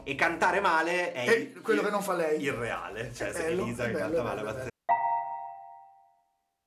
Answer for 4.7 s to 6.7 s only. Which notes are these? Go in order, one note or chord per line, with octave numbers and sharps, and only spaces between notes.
F5 G5 A#5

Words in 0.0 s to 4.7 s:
E cantare male è, È il- quello che non fa lei. Il reale. Cioè, È se bello, Elisa è che bello, canta è male, è bello.